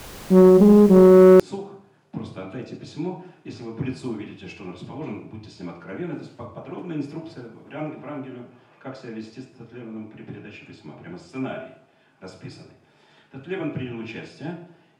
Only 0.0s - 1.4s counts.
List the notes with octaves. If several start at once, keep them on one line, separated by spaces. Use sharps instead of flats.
F#3
G#3
F#3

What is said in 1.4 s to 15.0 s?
сух, просто отдайте письмо. Если вы по лицу увидите, что он расположен, будьте с ним откровенны. Это подробная инструкция Врангелю, как себя вести с Татлебаном при передаче письма. Прямо сценарий расписанный. Татлебан принял участие,